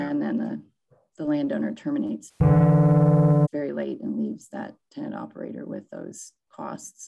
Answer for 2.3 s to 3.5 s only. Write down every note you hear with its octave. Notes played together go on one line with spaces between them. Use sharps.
D3 E3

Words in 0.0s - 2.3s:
And then the, the landowner terminates